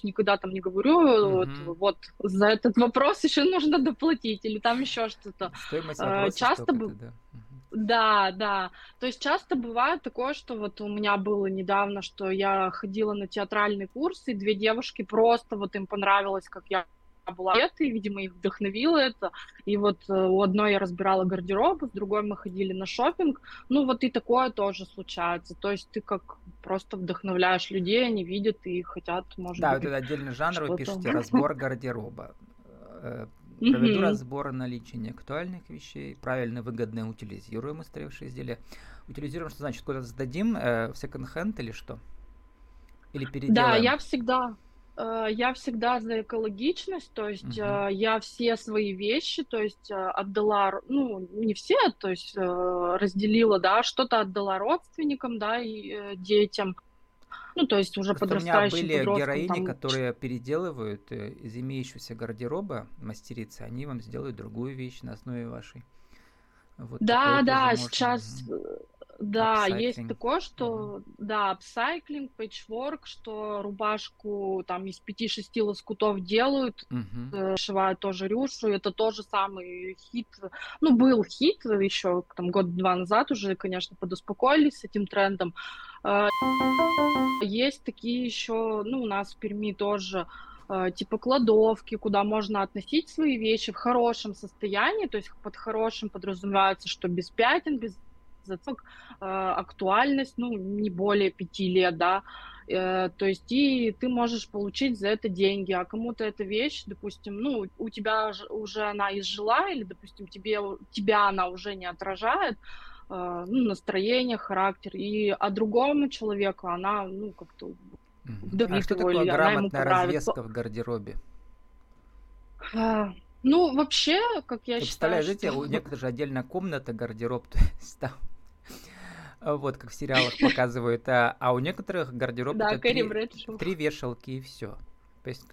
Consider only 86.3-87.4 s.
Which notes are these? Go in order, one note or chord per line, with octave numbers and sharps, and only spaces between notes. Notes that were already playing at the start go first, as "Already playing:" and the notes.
Already playing: C6
C4
C4
E4
D4
C4